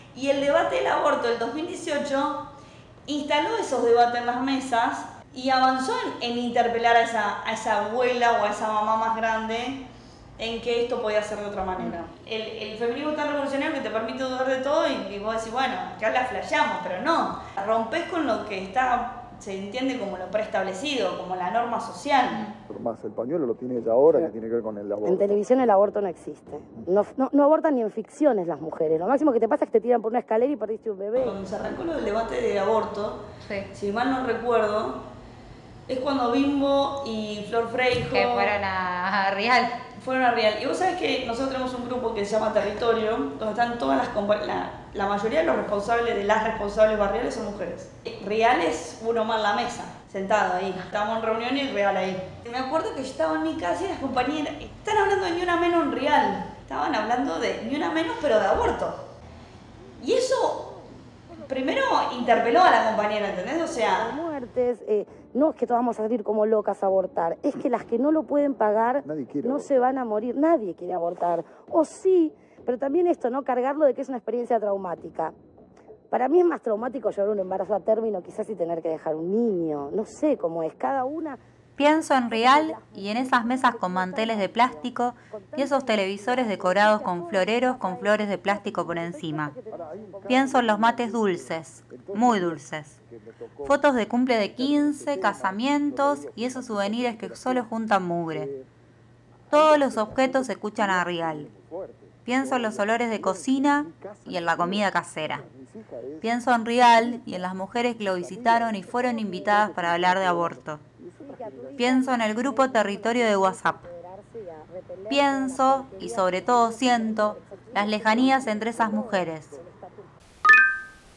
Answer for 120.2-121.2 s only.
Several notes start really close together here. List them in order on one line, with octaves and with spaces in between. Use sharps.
D#6 A6 D#7 G6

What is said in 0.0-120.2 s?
y el debate del aborto del 2018 instaló esos debates en las mesas y avanzó en, interpelar a esa, a esa, abuela o a esa mamá más grande en que esto podía ser de otra manera. El, el feminismo tan revolucionario que te permite dudar de todo y, y vos decís, bueno, que la flasheamos, pero no, rompes con lo que está se entiende como lo preestablecido, como la norma social. Pero más el pañuelo lo tiene ella ahora, que tiene que ver con el aborto. En televisión el aborto no existe. No, no, abortan ni en ficciones las mujeres. Lo máximo que te pasa es que te tiran por una escalera y perdiste un bebé. Cuando se arrancó lo del debate de aborto, si mal no recuerdo, es cuando Bimbo y Flor Freijo... Que fueron a Real fueron a Real. Y vos sabés que nosotros tenemos un grupo que se llama Territorio, donde están todas las la, la mayoría de los responsables, de las responsables barriales son mujeres. Real es uno más la mesa, sentado ahí. Estábamos en reunión y Real ahí. Me acuerdo que yo estaba en mi casa y las compañeras están hablando de ni una menos en Real. Estaban hablando de ni una menos, pero de aborto. Y eso primero interpeló a la compañera, ¿entendés? O sea... Muertes, eh, no es que todos vamos a salir como locas a abortar, es que las que no lo pueden pagar no se van a morir, nadie quiere abortar. O sí, pero también esto, ¿no? Cargarlo de que es una experiencia traumática. Para mí es más traumático llevar un embarazo a término quizás y tener que dejar un niño, no sé cómo es, cada una... Pienso en Real y en esas mesas con manteles de plástico y esos televisores decorados con floreros con flores de plástico por encima. Pienso en los mates dulces, muy dulces. Fotos de cumple de 15, casamientos y esos souvenirs que solo juntan mugre. Todos los objetos escuchan a Real. Pienso en los olores de cocina y en la comida casera. Pienso en Real y en las mujeres que lo visitaron y fueron invitadas para hablar de aborto. Pienso en el grupo territorio de WhatsApp. Pienso, y sobre todo siento, las lejanías entre esas mujeres.